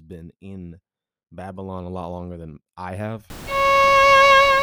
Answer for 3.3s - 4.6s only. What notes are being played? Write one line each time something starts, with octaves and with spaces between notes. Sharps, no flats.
C#5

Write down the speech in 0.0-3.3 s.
been in Babylon a lot longer than I have.